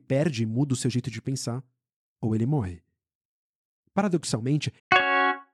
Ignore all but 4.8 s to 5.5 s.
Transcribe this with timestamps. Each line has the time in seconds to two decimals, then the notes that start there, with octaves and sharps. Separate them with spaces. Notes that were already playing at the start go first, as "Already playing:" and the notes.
4.92 F#4
4.96 C#5
5.00 C#4